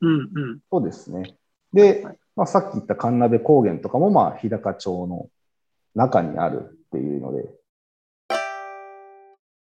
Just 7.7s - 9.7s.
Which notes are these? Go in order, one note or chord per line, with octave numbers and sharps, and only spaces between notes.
G4 D5 E5 G5